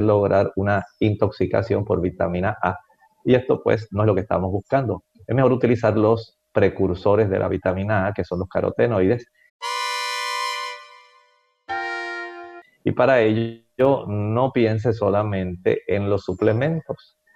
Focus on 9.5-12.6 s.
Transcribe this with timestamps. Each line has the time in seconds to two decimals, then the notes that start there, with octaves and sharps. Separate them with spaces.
9.63 B4 D5 C6
11.69 F4 A#4 G5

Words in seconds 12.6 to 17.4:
y para ello no piense solamente en los suplementos,